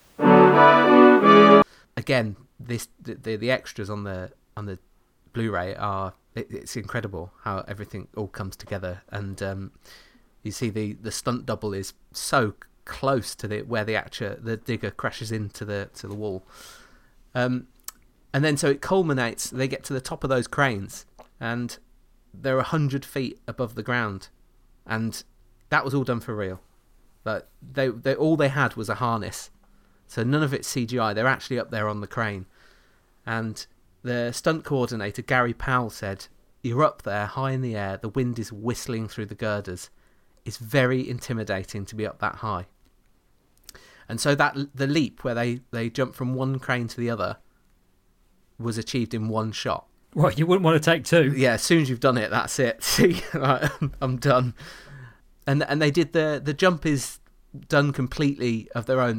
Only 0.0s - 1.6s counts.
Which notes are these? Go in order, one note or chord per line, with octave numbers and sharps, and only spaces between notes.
D3 F#3 B3 D4 F#4
B3 E4 B4 D5
B3 D4 F#4
E3 G#3 C#4 G#4 D5